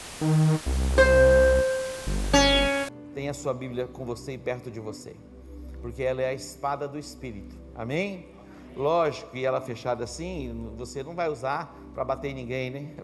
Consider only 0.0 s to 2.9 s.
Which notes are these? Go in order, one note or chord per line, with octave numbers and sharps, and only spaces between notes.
D#3
C2
C5
G1
C#4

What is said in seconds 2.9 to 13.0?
Tenha a sua Bíblia com você e perto de você, porque ela é a espada do Espírito. Amém? Lógico que ela fechada assim, você não vai usar para bater ninguém, né?